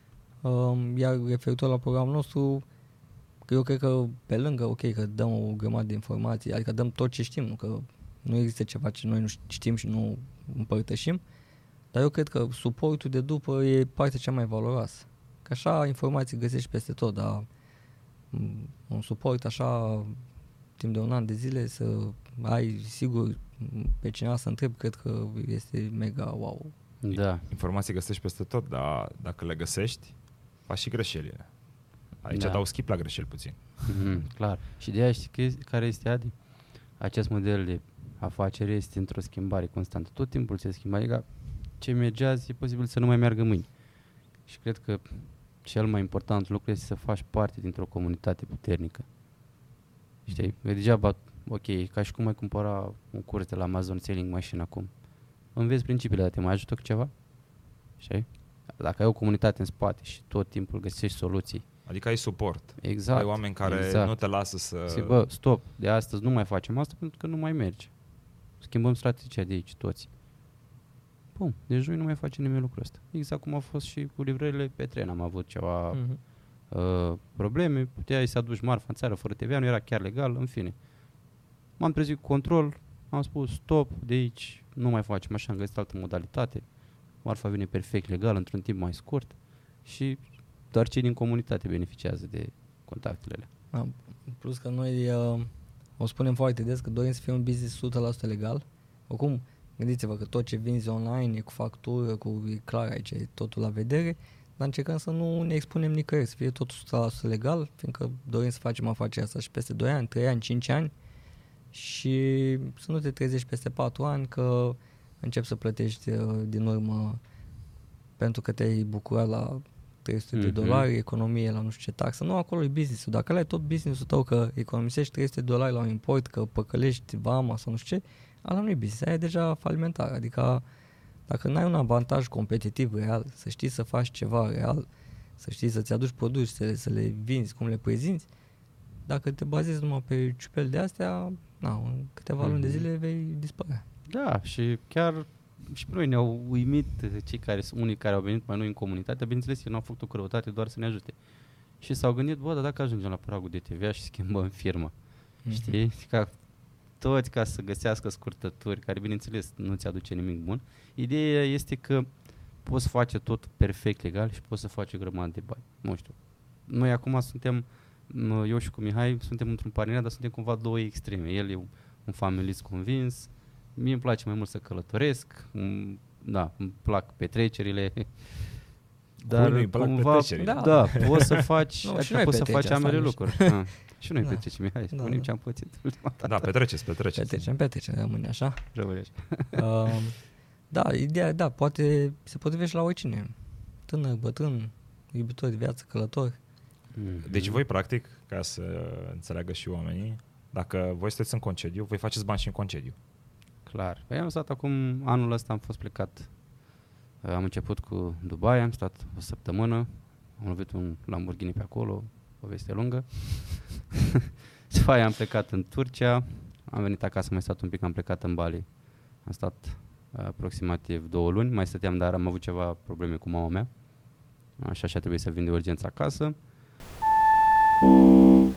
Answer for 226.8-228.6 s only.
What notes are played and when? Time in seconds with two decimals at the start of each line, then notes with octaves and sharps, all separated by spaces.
227.03 A5
227.81 C2